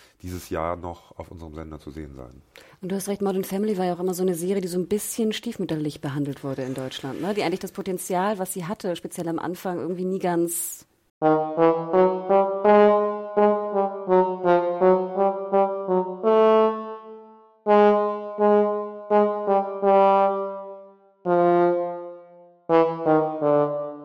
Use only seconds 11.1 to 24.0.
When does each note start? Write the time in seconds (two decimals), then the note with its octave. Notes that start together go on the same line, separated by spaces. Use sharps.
11.22 D#3
11.58 E3
11.93 F#3
12.29 G3
12.65 G#3
13.37 G#3
13.73 G3
14.09 F#3
14.44 F3
14.81 F#3
15.16 G3
15.52 G3
15.88 F#3
16.24 A3
17.68 G#3
18.39 G#3
19.11 G#3
19.47 G3
19.83 G3
21.26 F3
22.70 E3
23.06 D#3
23.42 D3